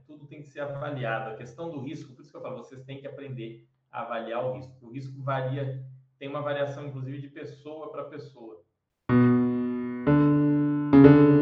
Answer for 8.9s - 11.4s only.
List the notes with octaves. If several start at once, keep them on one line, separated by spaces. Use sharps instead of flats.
B2
D3
C#3
D3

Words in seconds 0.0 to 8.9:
Tudo tem que ser avaliado. A questão do risco, por isso que eu falo, vocês têm que aprender a avaliar o risco. O risco varia, tem uma variação, inclusive, de pessoa para pessoa.